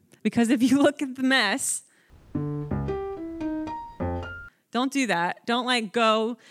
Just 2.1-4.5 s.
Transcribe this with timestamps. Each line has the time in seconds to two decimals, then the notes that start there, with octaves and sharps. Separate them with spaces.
2.35 D3
2.71 C#2
2.88 G4
3.17 E4
3.40 D#4
3.67 A#5
4.00 F2
4.23 F6